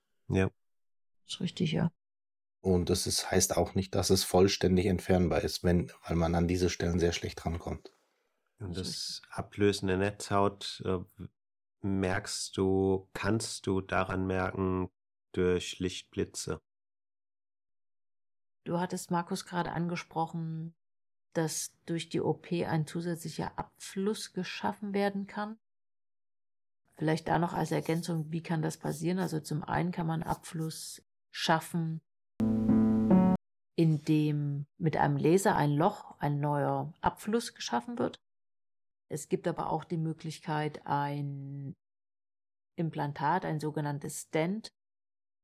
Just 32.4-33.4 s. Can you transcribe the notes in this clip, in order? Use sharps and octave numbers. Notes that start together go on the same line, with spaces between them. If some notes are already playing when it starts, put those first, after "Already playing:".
Already playing: A2 B3
A2
F#3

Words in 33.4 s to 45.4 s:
indem mit einem Laser ein Loch, ein neuer Abfluss geschaffen wird. Es gibt aber auch die Möglichkeit, ein Implantat, ein sogenanntes Stent,